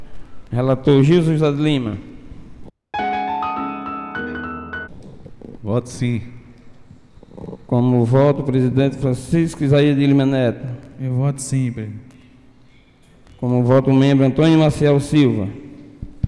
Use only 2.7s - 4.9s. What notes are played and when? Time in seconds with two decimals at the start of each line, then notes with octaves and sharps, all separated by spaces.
2.94 G#5
2.99 C#2 C#3 G#3 F#5
3.13 G#5
3.28 A5
3.43 D#6
3.56 C#2 C#3 G#3 E6
3.86 E6
4.15 E1 E2 D#3 F#6
4.35 F#6
4.44 E6
4.73 F#6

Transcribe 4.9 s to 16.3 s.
Voto sim. Como voto, presidente Francisco Isaías de Lima Neto. Eu voto sim, presidente. Como voto, membro Antônio Marcel Silva.